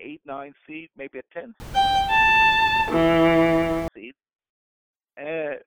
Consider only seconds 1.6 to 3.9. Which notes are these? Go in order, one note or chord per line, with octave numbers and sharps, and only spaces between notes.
G5
A5
E3